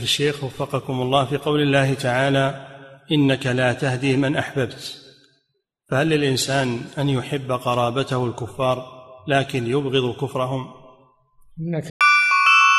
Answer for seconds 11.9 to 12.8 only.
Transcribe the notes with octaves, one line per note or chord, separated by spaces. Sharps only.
D6 F#6 D7
C#6
E6 E7
C#6